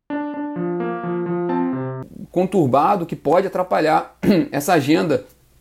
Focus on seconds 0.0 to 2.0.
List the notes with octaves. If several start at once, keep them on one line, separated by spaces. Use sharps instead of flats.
D4
D4
F3
A#3
F3
F3
C4 A5
C3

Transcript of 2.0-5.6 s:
conturbado que pode atrapalhar essa agenda